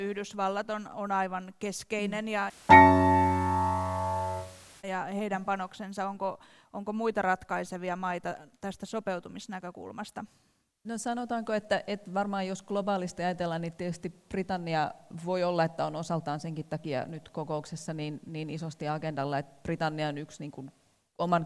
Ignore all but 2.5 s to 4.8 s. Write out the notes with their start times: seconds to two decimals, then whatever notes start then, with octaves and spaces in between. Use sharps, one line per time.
2.69 F#2 A5 A#6 C#7